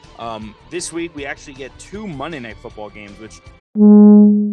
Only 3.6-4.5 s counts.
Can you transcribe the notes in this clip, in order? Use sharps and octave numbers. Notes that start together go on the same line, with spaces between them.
G#3